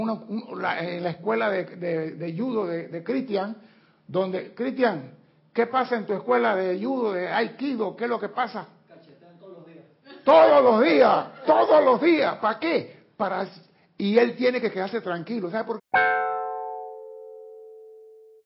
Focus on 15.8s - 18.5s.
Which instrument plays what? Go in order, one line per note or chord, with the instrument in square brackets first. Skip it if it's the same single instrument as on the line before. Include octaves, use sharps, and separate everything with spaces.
[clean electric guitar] A4 C5 F#5